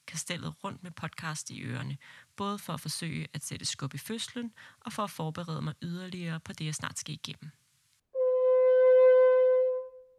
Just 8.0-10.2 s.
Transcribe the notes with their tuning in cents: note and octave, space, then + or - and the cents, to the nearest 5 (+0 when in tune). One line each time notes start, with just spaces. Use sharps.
C5 -40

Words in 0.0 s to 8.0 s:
kastellet rundt med podcast i ørerne, både for at forsøge at sætte skub i fødslen og for at forberede mig yderligere på det, jeg snart skal igennem.